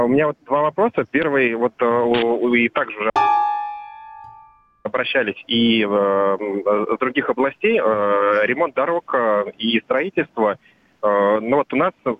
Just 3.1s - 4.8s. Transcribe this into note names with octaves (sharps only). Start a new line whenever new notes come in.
G#5 A5 D6